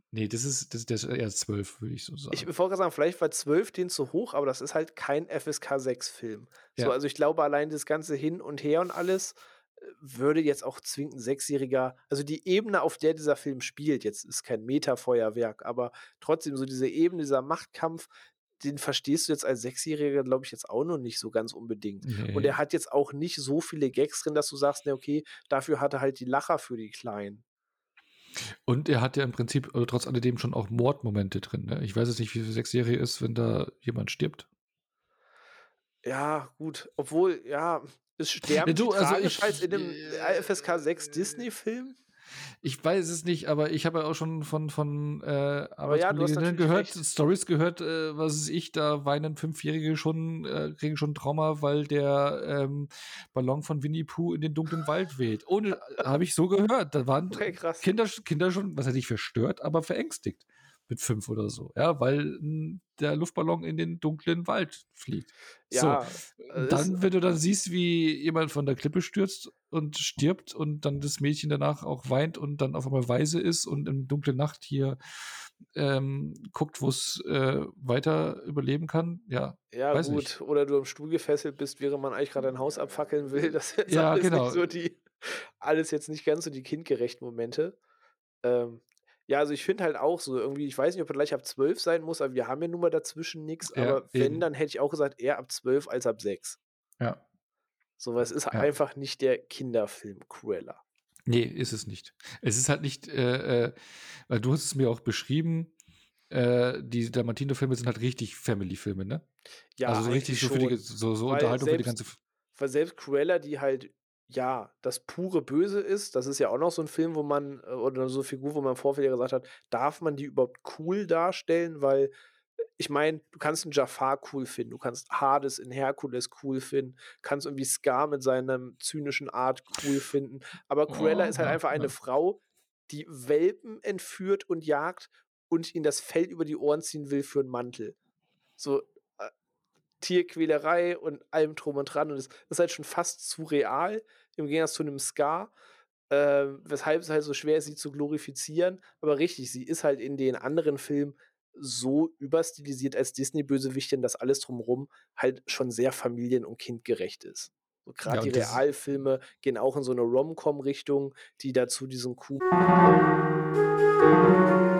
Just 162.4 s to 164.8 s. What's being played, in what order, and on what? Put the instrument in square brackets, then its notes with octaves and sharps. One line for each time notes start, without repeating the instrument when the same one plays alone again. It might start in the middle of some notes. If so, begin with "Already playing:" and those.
Already playing: [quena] F#4
[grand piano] F3
F#3
F3
F3
D#3
[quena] G#4
G#4
[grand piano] D#3 [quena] F#4
[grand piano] F3
[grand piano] F#3 [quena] F4
[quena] F#4
F4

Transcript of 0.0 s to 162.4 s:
nee, das ist, das, das ist eher zwölf, würde ich so sagen. ich wollte gerade sagen, vielleicht war 12 den zu hoch, aber das ist halt kein FSK 6 Film. So, Ja. also ich glaube, allein das ganze Hin und Her und alles äh, würde jetzt auch zwingend ein Sechsjähriger, also die Ebene, auf der dieser Film spielt, jetzt ist kein Metafeuerwerk, aber trotzdem so diese Ebene, dieser Machtkampf, den verstehst du jetzt als Sechsjähriger, glaube ich, jetzt auch noch nicht so ganz unbedingt. Nee. Und er hat jetzt auch nicht so viele Gags drin, dass du sagst, ne, okay, dafür hat er halt die Lacher für die Kleinen. Und er hat ja im Prinzip äh, trotz alledem schon auch Mordmomente drin. Ne? Ich weiß jetzt nicht, wie viel Sechsjährige ist, wenn da jemand stirbt. Ja, gut, obwohl, ja, es sterben Ja, du, also ich- als in äh, FSK 6 Disney-Film. Ich weiß es nicht, aber ich habe ja auch schon von von äh, ja, du hast Arbeitskolleginnen natürlich gehört. Stories gehört, äh, was ist ich, da weinen Fünfjährige schon, äh, kriegen schon Trauma, weil der ähm, Ballon von Winnie Pooh in den dunklen Wald weht. Ohne, habe ich so gehört. Da waren Okay. Kinder, Kinder schon, was heißt nicht verstört, aber verängstigt. Mit fünf oder so, ja, weil der Luftballon in den dunklen Wald fliegt. Ja, so, äh, dann, wenn du dann siehst, wie jemand von der Klippe stürzt und stirbt und dann das Mädchen danach auch weint und dann auf einmal weise ist und in dunkle Nacht hier ähm, guckt, wo es äh, weiter überleben kann, ja, Ja, Weiß gut. nicht. Oder du am Stuhl gefesselt bist, während man eigentlich gerade ein Haus abfackeln will. Das ist Ja, alles genau. nicht so die, alles jetzt nicht ganz so die kindgerechten Momente. Ähm, ja, also ich finde halt auch so irgendwie, ich weiß nicht, ob er gleich ab 12 sein muss, aber wir haben ja nun mal dazwischen nichts. Ja, aber wenn, eben. dann hätte ich auch gesagt, eher ab 12 als ab 6. ja. So, weil es ist einfach nicht der Kinderfilm Cruella. Nee, ist es nicht. Es ist halt nicht, äh, äh, weil du hast es mir auch beschrieben, äh, die Dalmatino-Filme sind halt richtig Family-Filme, ne? Ja, also so richtig so, die, so, so Unterhaltung für die selbst- ganze. Weil selbst Cruella, die halt, ja, das pure Böse ist, das ist ja auch noch so ein Film, wo man, äh, oder so eine Figur, wo man im Vorfeld ja gesagt hat, darf man die überhaupt cool darstellen? Weil, äh, ich meine, du kannst einen Jafar cool finden, du kannst Hades in Herkules cool finden, kannst irgendwie Scar mit seiner zynischen Art cool finden, aber Cruella Oh, ist halt ja, einfach eine ja. Frau, die Welpen entführt und jagt und ihnen das Fell über die Ohren ziehen will für einen Mantel. So, Tierquälerei und allem drum und dran. Und es ist halt schon fast zu real, im Gegensatz zu einem Scar. Äh, weshalb es halt so schwer ist, sie zu glorifizieren. Aber richtig, sie ist halt in den anderen Filmen so überstilisiert als Disney-Bösewichtin, dass alles drumherum halt schon sehr familien- und kindgerecht ist. So Gerade Ja, die Realfilme gehen auch in so eine Rom-Com-Richtung, die dazu diesen Coup